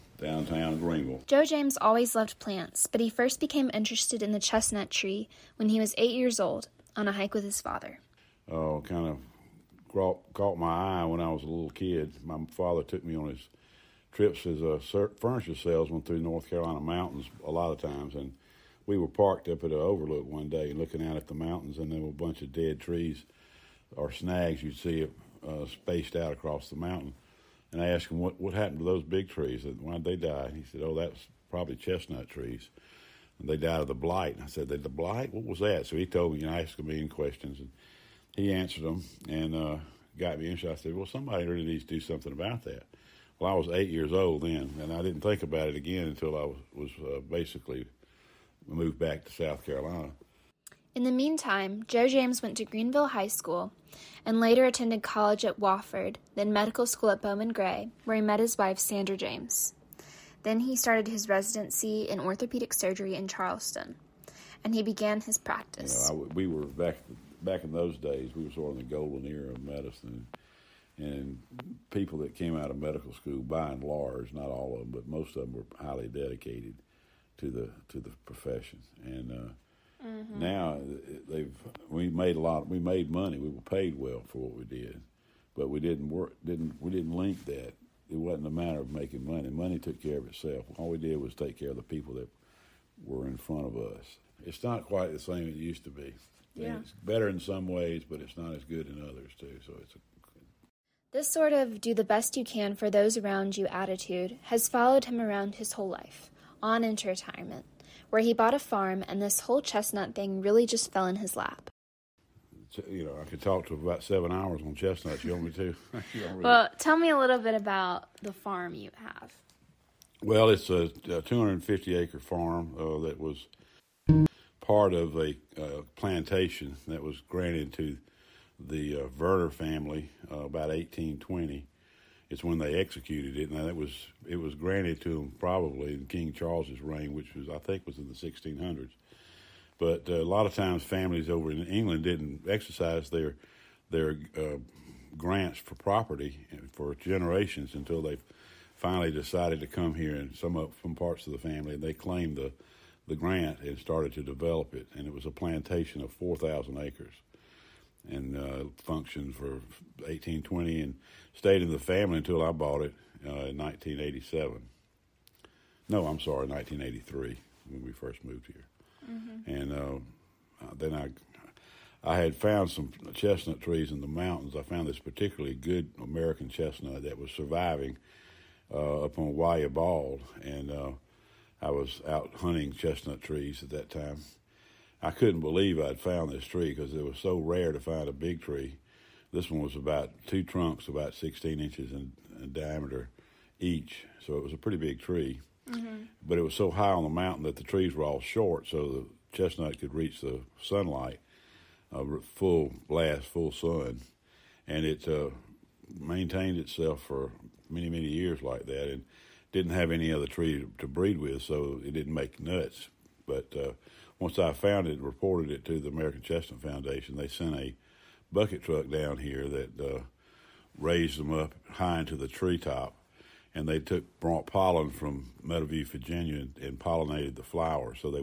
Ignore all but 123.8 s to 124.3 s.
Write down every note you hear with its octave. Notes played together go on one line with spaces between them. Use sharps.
D#3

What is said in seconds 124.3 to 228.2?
part of a uh, plantation that was granted to the uh, Verner family uh, about 1820 it's when they executed it. Now that was it was granted to them probably in King Charles's reign, which was I think was in the 1600s. But uh, a lot of times families over in England didn't exercise their their uh, grants for property for generations until they finally decided to come here and some up from parts of the family and they claimed the the grant and started to develop it and it was a plantation of 4,000 acres and uh, functioned for 1820 and stayed in the family until I bought it uh, in 1987. No, I'm sorry, 1983 when we first moved here. Mm-hmm. And uh, then I, I had found some chestnut trees in the mountains. I found this particularly good American chestnut that was surviving uh, up on Wayah Bald, and uh, I was out hunting chestnut trees at that time I couldn't believe I'd found this tree because it was so rare to find a big tree. This one was about two trunks, about 16 inches in, in diameter each, so it was a pretty big tree. Mm-hmm. But it was so high on the mountain that the trees were all short, so the chestnut could reach the sunlight, uh, full blast, full sun, and it uh, maintained itself for many, many years like that, and didn't have any other tree to, to breed with, so it didn't make nuts. But uh, once I found it reported it to the American Chestnut Foundation, they sent a bucket truck down here that uh, raised them up high into the treetop, and they took brought pollen from Meadowview, Virginia, and, and pollinated the flowers so they